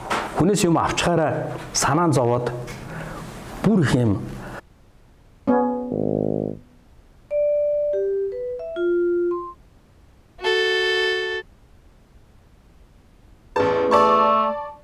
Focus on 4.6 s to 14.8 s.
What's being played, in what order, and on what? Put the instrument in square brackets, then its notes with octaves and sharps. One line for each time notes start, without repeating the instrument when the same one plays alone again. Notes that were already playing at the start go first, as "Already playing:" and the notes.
[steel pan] B3 C#4
[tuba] G#1
[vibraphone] D5
G4
B4
E5
F4
C6
[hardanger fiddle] F#4 A4
[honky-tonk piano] A1 A5 [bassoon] E2
[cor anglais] A3 [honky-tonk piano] D5 A5 C#6